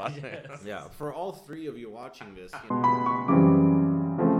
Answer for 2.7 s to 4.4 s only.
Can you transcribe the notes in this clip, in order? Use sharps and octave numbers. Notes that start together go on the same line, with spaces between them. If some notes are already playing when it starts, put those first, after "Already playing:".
Already playing: B2 G#3 B3 C6
B5
C#6
F#2 C#3 E3 G3 C4 D6
C#3 F3 A3 C4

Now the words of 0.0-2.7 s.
watching. This. Yeah, for all three of you watching this, you